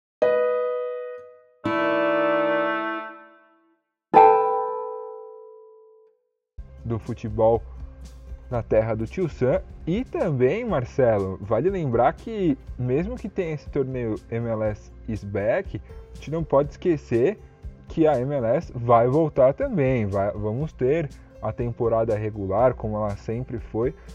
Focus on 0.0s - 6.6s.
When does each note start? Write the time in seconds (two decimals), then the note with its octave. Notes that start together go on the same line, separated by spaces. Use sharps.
0.22 B4 D#5
1.65 D#3 A3 E4 D5
4.14 A4 B4 G5 A5